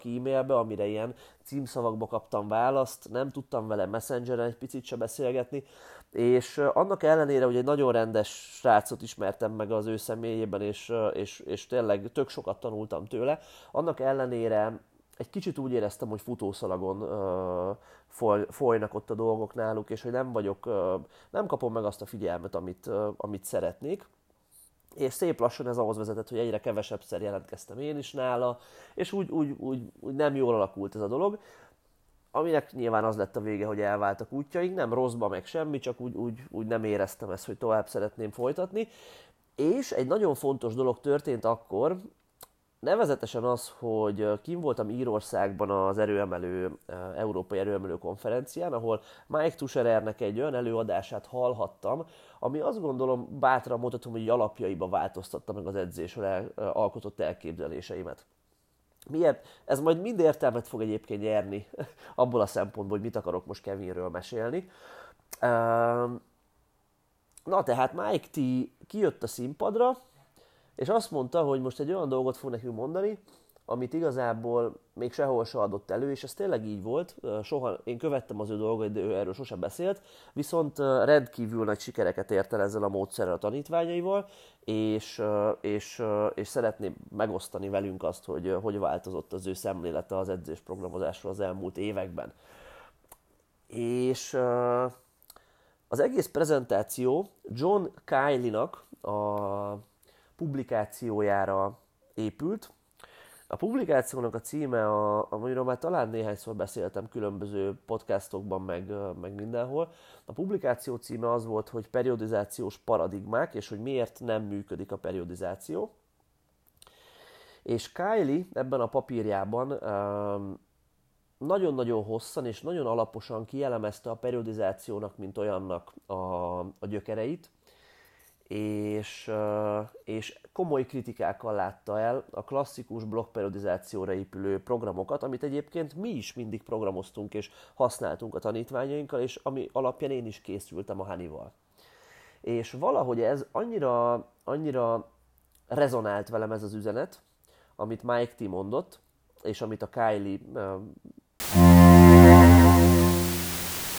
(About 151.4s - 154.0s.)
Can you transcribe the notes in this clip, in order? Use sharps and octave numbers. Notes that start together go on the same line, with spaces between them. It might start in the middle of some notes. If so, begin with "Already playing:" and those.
F2 F3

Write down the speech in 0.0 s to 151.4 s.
e-mailbe, amire ilyen címszavakba kaptam választ, nem tudtam vele messengeren egy picit se beszélgetni, és annak ellenére, hogy egy nagyon rendes srácot ismertem meg az ő személyében, és, és, és tényleg tök sokat tanultam tőle, annak ellenére egy kicsit úgy éreztem, hogy futószalagon uh, foly, folynak ott a dolgok náluk, és hogy nem vagyok, uh, nem kapom meg azt a figyelmet, amit, uh, amit szeretnék. És szép lassan ez ahhoz vezetett, hogy egyre kevesebbszer jelentkeztem én is nála, és úgy, úgy, úgy, úgy nem jól alakult ez a dolog aminek nyilván az lett a vége, hogy elváltak útjaink, nem rosszba meg semmi, csak úgy, úgy, úgy nem éreztem ezt, hogy tovább szeretném folytatni. És egy nagyon fontos dolog történt akkor, Nevezetesen az, hogy kim voltam Írországban az erőemelő, Európai Erőemelő konferencián, ahol Mike Tusherernek egy olyan előadását hallhattam, ami azt gondolom bátran mondhatom, hogy alapjaiba változtatta meg az edzésről alkotott elképzeléseimet. Miért? Ez majd mind értelmet fog egyébként nyerni abból a szempontból, hogy mit akarok most Kevinről mesélni. Na tehát Mike T kijött a színpadra, és azt mondta, hogy most egy olyan dolgot fog nekünk mondani, amit igazából még sehol se adott elő, és ez tényleg így volt. Soha, én követtem az ő dolgait, de ő erről sosem beszélt, viszont rendkívül nagy sikereket ért el ezzel a módszerrel a tanítványaival, és, és, és szeretném megosztani velünk azt, hogy hogy változott az ő szemlélete az edzésprogramozásról az elmúlt években. És az egész prezentáció John Kylie-nak a publikációjára épült. A publikációnak a címe, a, amiről már talán néhányszor beszéltem különböző podcastokban, meg, meg mindenhol. A publikáció címe az volt, hogy periodizációs paradigmák, és hogy miért nem működik a periodizáció. És Kylie ebben a papírjában um, nagyon-nagyon hosszan és nagyon alaposan kielemezte a periodizációnak, mint olyannak a, a gyökereit, és, és komoly kritikákkal látta el a klasszikus blokkperiodizációra épülő programokat, amit egyébként mi is mindig programoztunk és használtunk a tanítványainkkal, és ami alapján én is készültem a Hanival. És valahogy ez annyira, annyira rezonált velem ez az üzenet, amit Mike T mondott, és amit a Kylie